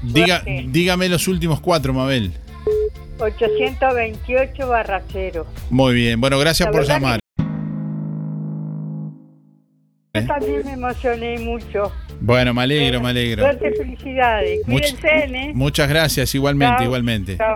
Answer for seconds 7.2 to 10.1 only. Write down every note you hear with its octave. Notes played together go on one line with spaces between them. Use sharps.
D#3 G#3 A#3 C4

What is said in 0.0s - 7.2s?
Diga, dígame los últimos cuatro, Mabel. 828 barra cero. Muy bien. Bueno, gracias La por llamar.